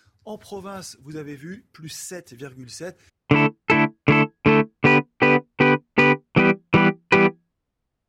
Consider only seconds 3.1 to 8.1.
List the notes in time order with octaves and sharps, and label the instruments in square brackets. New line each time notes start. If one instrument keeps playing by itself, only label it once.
[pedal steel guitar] D3 A3 E4 A4
D3 A3 E4 A4
D3 A3 E4 A4
D3 A3 E4 A4
D3 B3 G4 B4
D3 B3 G4 B4
D3 B3 G4 B4
D3 B3 G4 B4
E3 G3 B3 G4 B4
E3 G3 B3 G4 B4
E3 G3 B3 G4 B4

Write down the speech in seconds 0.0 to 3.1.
En province, vous avez vu, plus 7,7.